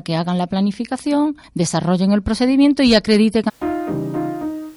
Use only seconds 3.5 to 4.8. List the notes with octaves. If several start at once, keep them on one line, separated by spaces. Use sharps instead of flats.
D#4 F4
C#3 E3 G3 D#4
D#4 F4
D#4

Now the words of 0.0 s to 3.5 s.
que hagan la planificación, desarrollen el procedimiento y acrediten